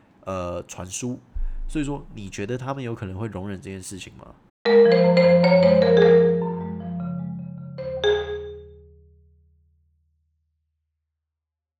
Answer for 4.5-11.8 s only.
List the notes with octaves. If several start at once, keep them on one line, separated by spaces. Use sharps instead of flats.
G#3 A#4
F3
C5
F#2
C5
F3
F#2 C#5
G#3 C5
F3 A#4
G#4
F3 A#4
F#2
F#2
G#3
F3
C#3
G#3
C#3
C#3
D#2 C5
D#2
G#4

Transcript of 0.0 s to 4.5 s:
呃传输。所以说，你觉得他们有可能会容忍这件事情吗？